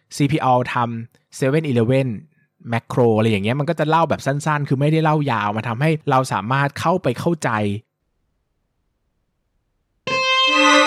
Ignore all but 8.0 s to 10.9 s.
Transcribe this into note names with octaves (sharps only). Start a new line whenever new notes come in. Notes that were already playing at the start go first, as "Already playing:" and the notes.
C5
D4 D#6 B6